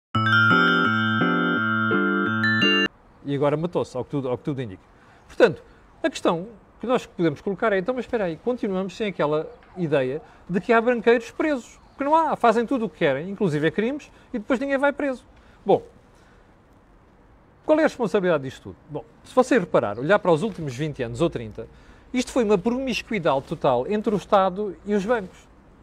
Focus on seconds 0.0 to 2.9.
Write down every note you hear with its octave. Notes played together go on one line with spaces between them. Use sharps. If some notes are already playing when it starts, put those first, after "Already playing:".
A2 E6
G6
F6
F3 B3 D4 G4 E6
G6
A2 E6
F3 B3 D4 G4
A2
G3 D4 F4 A4
A2 G6
A6
G3 D4 F4 A4 F7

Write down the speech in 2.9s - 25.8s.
E agora matou-se, ao, que ao que tudo indica. Portanto, a questão que nós podemos colocar é, então, mas espera aí, continuamos sem aquela ideia de que há branqueiros presos. Porque não há, fazem tudo o que querem, inclusive é crimes, e depois ninguém vai preso. Bom, qual é a responsabilidade disto tudo? Bom, se você reparar, olhar para os últimos 20 anos ou 30, isto foi uma promiscuidade total entre o Estado e os bancos